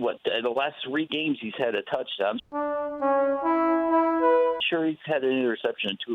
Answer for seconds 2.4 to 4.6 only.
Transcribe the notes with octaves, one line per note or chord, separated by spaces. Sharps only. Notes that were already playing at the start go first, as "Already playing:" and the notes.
D4
C#4
E4
E4
B4